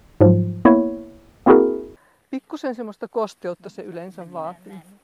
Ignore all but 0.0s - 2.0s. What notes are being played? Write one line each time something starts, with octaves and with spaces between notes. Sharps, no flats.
G#2 F3 F#3
A#3 B3 E4 C#5
A#3 C4 E4 F#4 G#4 A#4